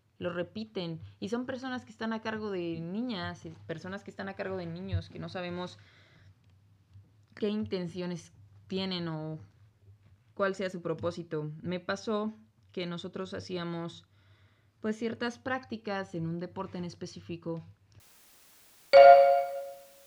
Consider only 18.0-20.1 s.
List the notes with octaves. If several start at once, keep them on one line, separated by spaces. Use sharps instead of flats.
C#5 F5